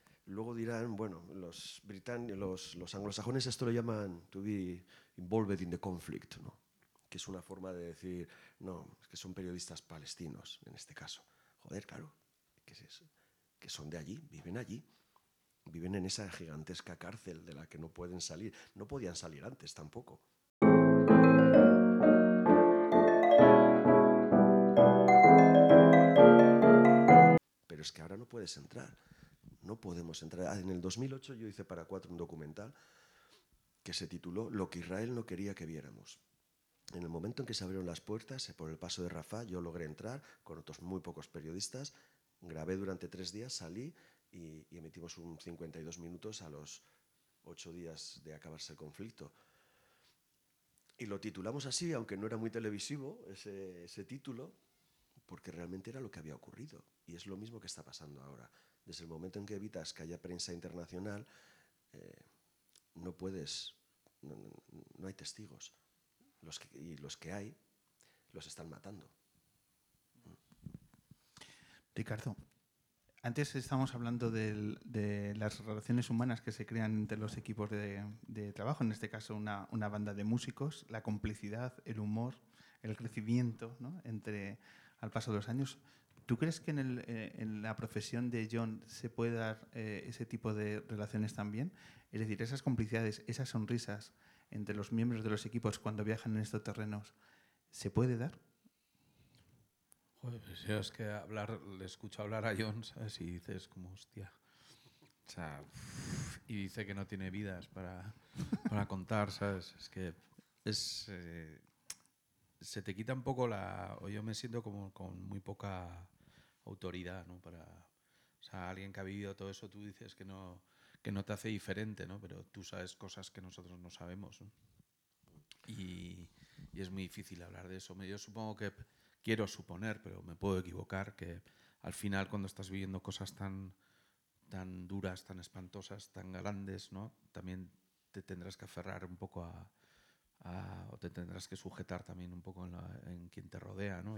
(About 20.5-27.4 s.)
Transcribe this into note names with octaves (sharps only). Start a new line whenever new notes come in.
A2 E3 A3 C4 G#4
A2 E3 A3 C4 A4
A#4
C5
F#3 A#3 D#4 C#5
F#3 A#3 D#4
F3 A3 D4
F3 A3 D4 E5
D#5
F5
D5
B2 G#3 C#4 E4 D#5
B2 G#3 C#4 E4
B2 G3 B3 E4
B2 G3 B3 E4 D5
F#5
E3 G#3 C4 E4 F#5
D#5
D5
E3 G#3 C4 E4 D5
F5
C#3 F3 A#3 D5
D#5
C#3 F3 A#3 E5
F5
C#3 E3 G#3 B3 F#5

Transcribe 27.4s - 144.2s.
pero es que ahora no puedes entrar. No podemos entrar. Ah, en el 2008 yo hice para cuatro un documental que se tituló Lo que Israel no quería que viéramos. En el momento en que se abrieron las puertas, eh, por el paso de Rafa, yo logré entrar con otros muy pocos periodistas, grabé durante tres días, salí y, emitimos un 52 minutos a los ocho días de acabarse el conflicto. Y lo titulamos así, aunque no era muy televisivo ese, título, porque realmente era lo que había ocurrido. Y es lo mismo que está pasando ahora. Desde el momento en que evitas que haya prensa internacional, eh, no puedes, no hay testigos y los que hay los están matando. Ricardo, antes estábamos hablando de, las relaciones humanas que se crean entre los equipos de, trabajo, en este caso una, banda de músicos, la complicidad, el humor, el crecimiento entre al paso de los años. ¿Tú crees que en, eh, la profesión de John se puede dar eh, ese tipo de relaciones también? Es decir, esas complicidades, esas sonrisas, entre los miembros de los equipos cuando viajan en estos terrenos, ¿se puede dar? Joder, pues es que hablar, le escucho hablar a John, ¿sabes? Y dices como, hostia. O sea, y dice que no tiene vidas para, para contar, ¿sabes? Es que es... Eh, se te quita un poco la... O yo me siento como con muy poca autoridad, ¿no? Para... O sea, alguien que ha vivido todo eso, tú dices que no que no te hace diferente, ¿no? Pero tú sabes cosas que nosotros no sabemos. Y, es muy difícil hablar de eso. Yo supongo que quiero suponer, pero me puedo equivocar, que al final cuando estás viviendo cosas tan, tan duras, tan espantosas, tan grandes, ¿no? También te tendrás que aferrar un poco a, o te tendrás que sujetar también un poco en, en quien te rodea, ¿no?